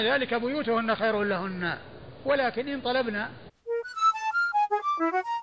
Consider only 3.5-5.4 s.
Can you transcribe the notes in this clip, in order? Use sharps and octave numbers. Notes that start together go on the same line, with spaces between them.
A#4
F#6
E6
A5
F6
G#5
G#4
D6
E4
F#4
A#5